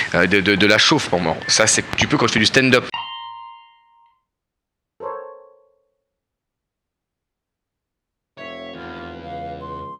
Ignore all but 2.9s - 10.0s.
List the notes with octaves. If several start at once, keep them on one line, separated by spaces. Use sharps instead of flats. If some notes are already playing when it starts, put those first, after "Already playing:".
A#5 C6
A4 A#4 C5 C#5
F1 C#5 E5
E2 F4
C#2 F5
C6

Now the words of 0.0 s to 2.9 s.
euh, de, la chauffe. Ça, c'est, tu peux quand tu fais du stand-up.